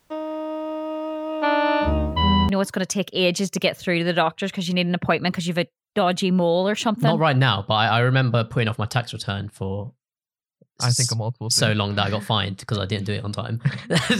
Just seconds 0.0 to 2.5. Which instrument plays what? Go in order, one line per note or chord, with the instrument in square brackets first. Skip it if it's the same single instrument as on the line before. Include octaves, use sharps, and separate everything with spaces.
[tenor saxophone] D#4
[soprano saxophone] D4
[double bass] D2
[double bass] E2 G3 [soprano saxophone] B5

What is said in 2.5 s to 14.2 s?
know it's going to take ages to get through to the doctors because you need an appointment because you've a dodgy mole or something. Not right now, but I, I remember putting off my tax return for I think a multiple. so long that I got fined because I didn't do it on time.